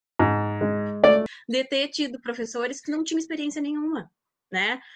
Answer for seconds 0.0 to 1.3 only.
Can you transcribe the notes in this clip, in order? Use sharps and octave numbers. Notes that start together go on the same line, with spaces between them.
G#2
G#3
A3 D5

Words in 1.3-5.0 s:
de ter tido professores que não tinham experiência nenhuma, né?